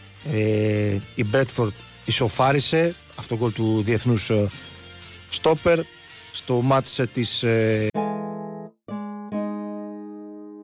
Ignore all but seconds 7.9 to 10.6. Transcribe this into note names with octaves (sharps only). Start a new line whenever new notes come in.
E3 G#3 A4 F5 G#5
G#3 D5
G#3 D#4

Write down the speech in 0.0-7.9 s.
Ε, η Bradford ισοφάρισε αυτό γκολ του διεθνούς στόπερ. Στο μάτς της